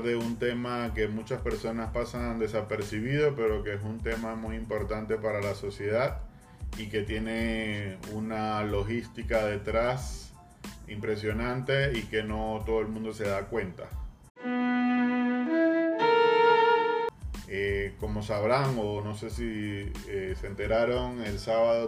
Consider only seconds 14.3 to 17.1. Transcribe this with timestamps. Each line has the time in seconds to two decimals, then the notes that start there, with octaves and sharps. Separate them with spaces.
14.41 B3 B4
15.50 E4
15.96 A4 A#4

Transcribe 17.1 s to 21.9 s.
Eh, como sabrán o no sé si eh, se enteraron, el sábado